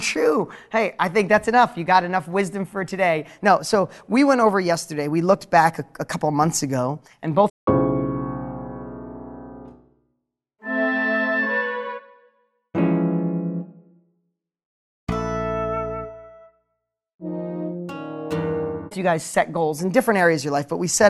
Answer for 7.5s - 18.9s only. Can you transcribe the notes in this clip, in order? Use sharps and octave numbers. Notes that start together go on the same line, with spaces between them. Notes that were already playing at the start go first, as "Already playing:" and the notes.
B1 C#3 E4 F4 C5 C#6
A3 C4 E5 A5
B4 C#5
E3 F3 G#3 C#4
A#1 A4 B4 E5
D#2 F3 D#4
A#2 D#3 C#4
E2 G2 A#4